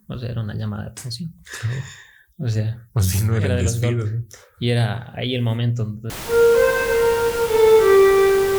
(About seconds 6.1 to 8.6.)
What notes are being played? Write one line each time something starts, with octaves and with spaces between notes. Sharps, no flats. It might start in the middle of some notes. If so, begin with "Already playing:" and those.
A#4
C5
A#4
A4
G4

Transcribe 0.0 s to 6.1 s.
O sea, era una llamada de atención. O sea, no era, de los Y era ahí el momento donde